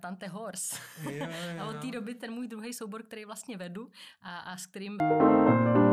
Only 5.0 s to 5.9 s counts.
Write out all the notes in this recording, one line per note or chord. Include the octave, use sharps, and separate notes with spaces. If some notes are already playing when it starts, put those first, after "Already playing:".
Already playing: D#3 F5
A#4
A3 C4 D#4
C5
A#2 C5
D5
G3 D4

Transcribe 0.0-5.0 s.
Tante Horse. Jo, jo, A od té doby ten můj druhý soubor, který vlastně vedu a, a s kterým